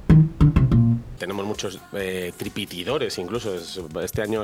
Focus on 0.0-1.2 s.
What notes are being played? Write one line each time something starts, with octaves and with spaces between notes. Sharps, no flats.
D#3
D3
C3
A#2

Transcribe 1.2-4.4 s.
tenemos muchos eh, tripitidores incluso, este año